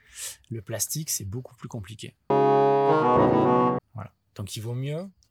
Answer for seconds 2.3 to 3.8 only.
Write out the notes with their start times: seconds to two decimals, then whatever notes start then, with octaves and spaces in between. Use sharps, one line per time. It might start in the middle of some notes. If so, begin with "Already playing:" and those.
Already playing: C#3 G#3 D#4 F#4 C#5
2.88 D#3
3.01 B2
3.15 E2 A2 C#3 F#3 B3 D#4
3.29 A2
3.44 B2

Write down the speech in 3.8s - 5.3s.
Voilà. Donc, il vaut mieux,